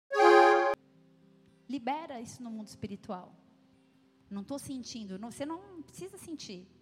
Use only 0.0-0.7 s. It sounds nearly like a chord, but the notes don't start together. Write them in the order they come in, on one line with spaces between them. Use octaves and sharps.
C#5 G#4 G5 F4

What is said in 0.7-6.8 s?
Libera isso no mundo espiritual. Não estou sentindo. Não, você não precisa sentir.